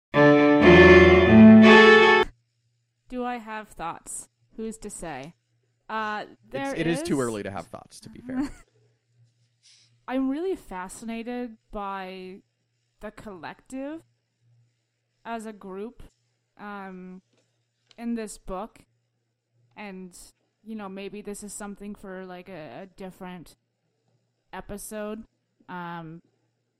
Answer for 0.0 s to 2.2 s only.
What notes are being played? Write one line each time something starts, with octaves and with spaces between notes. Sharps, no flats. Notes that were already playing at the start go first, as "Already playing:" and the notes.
D3
E2 F#3 F4
A2
F#4 G#4 A4